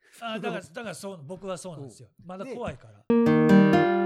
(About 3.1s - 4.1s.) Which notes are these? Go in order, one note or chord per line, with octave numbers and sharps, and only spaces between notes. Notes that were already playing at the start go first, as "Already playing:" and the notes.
Already playing: A#3
D#3
G3
F4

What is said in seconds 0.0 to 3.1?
あだから、 だからそう、僕はそうなんですよ。まだ怖いから。